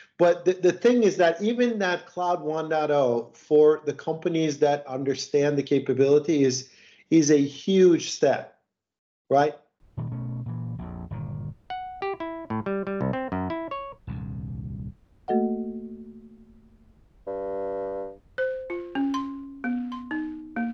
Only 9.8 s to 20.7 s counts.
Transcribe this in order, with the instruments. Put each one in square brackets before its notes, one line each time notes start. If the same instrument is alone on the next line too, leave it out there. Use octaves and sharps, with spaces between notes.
[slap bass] A#2 D#3 G3
B2 A3 C#4
A#2 E3
A#1 F2
G1 A#2 D#3
[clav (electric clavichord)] F#5
G4
E4
A2
G3
G3
C2
C4
F#2
E4
C#5
[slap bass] D#1 C2 G2
[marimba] A3 A#3 F#4 A4 D#5 F#5
[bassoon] G2
[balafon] C5
F4
C#4
C6
B3
C6
D#4
A#3